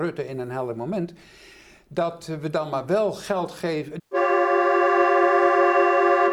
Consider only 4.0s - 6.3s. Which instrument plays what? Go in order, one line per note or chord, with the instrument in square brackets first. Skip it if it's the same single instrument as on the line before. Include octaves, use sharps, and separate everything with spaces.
[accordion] F4 G4 C#5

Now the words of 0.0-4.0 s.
Rutte in een helder moment... dat we dan maar wel geld geven,